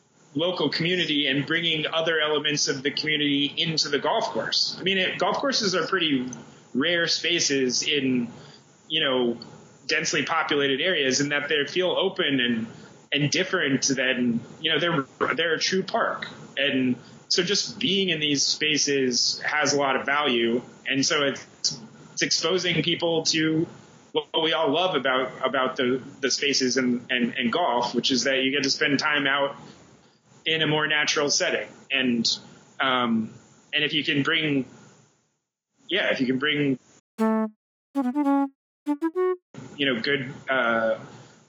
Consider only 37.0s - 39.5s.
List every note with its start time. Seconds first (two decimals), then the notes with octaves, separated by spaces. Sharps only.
37.19 A3
37.95 C#4
38.03 B3
38.14 D4
38.24 C#4
38.87 D4
39.02 E4
39.15 F#4